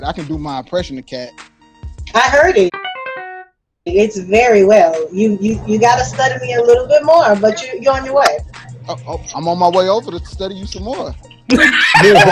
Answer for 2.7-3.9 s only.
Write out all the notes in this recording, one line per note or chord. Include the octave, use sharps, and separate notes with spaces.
G4
F#5
C5
C5
F#4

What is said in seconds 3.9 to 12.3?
It's very well. You you you got to study me a little bit more, but you you're on your way. Oh, oh, I'm on my way over to study you some more.